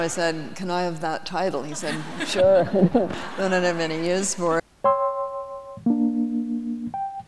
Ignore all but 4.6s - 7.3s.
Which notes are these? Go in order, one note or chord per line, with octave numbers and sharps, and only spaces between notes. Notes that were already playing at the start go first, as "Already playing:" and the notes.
C#5 G5 C6 E6
A#3 D4
G5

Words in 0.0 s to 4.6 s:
I said, Can I have that title? He said, Sure. then I didn't have any use for